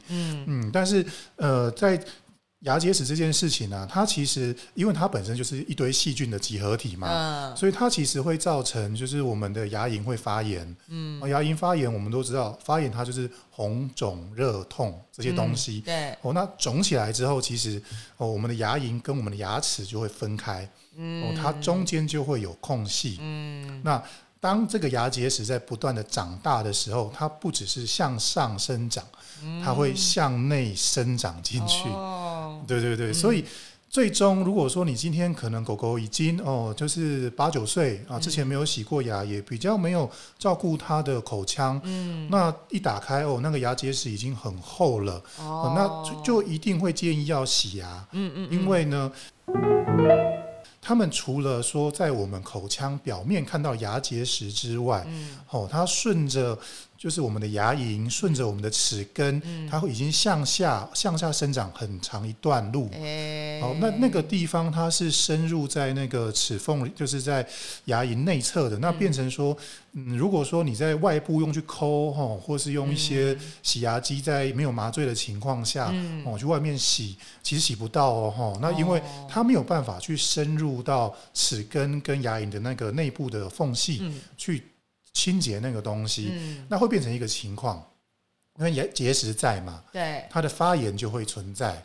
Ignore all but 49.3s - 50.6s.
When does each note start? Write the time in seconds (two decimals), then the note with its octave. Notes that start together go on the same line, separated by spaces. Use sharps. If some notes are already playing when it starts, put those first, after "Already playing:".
49.48 F#4
49.54 A#2 G4
49.58 F3
49.63 G#4
49.71 F#4
49.87 A2 E3 A4
49.98 A#4
50.05 D#5
50.09 E5